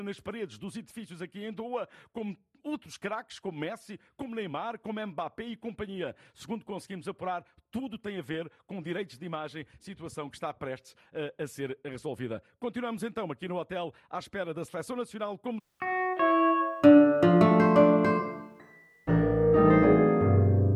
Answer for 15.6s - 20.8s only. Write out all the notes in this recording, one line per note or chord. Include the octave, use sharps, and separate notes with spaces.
F#4
E4 C#5
D3
F3
A3
C5
D4
C5
B6
A1 D4 A#4 D6 F#6
G3 A3 D#4 E4
A4 B4 C5
F#3 A#3 C4 G#4 D5
G2 B2